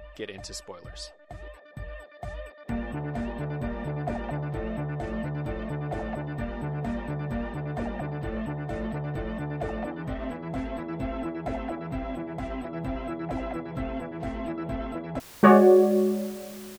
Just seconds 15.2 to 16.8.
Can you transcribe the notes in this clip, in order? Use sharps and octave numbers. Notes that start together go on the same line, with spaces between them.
G#3 F#4 C#5 D5